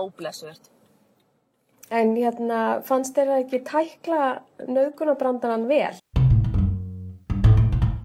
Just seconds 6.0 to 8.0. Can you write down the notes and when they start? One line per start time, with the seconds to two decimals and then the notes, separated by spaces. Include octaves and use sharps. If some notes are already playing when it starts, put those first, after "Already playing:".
6.16 C3
6.30 A2
6.44 A2
6.54 G2
6.58 F#2
7.30 G2
7.44 A2
7.57 A2
7.72 A#2
7.82 A2